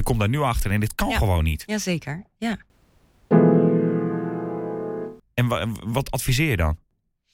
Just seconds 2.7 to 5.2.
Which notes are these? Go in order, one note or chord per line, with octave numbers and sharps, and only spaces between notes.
B2 E3 F3 G#3 A3 B3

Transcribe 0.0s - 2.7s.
Ik kom daar nu achter en dit kan Ja. gewoon niet. Jazeker, ja.